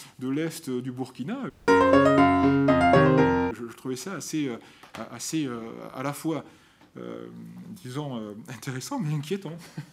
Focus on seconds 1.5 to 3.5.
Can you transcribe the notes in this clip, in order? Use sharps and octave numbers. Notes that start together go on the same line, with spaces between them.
F#2 A#4
C5
C#3 C#5
D#5
F#2 F5
C#3
F2 D#5
F5
C3 D#3 C#5
C5
F2 A#4